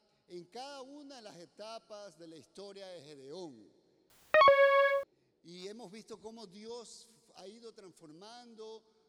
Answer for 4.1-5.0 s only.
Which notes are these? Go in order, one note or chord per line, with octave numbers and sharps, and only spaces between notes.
D#5
C#6
C#5